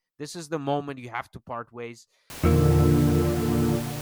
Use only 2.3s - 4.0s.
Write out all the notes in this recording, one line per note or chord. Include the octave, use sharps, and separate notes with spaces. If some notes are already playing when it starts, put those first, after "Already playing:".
E2 A#2 D3 D#3 F3 A#3 E6